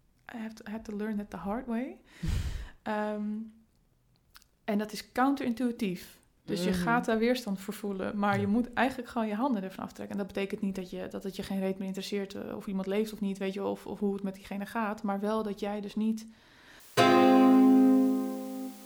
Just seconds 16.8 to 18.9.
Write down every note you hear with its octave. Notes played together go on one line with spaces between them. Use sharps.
G#3 C4 F4